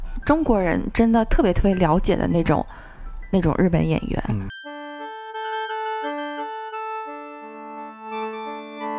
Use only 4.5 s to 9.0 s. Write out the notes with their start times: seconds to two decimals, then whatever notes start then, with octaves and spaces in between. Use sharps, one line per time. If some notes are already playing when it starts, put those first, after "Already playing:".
Already playing: G6
4.65 D4
5.00 A4
5.34 A4 G6
5.44 F#6
5.52 G6
5.69 A4 F#6
5.85 F#6
6.03 D4 G6
6.18 G6
6.38 A4 F#6
6.72 A4 E6
7.07 D4
7.42 A3
7.77 A4
8.11 A3 D6
8.22 E6
8.32 D6
8.46 D4
8.80 A3 B5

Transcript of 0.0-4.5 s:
中国人真的特别特别了解的那种那种日本演员，嗯。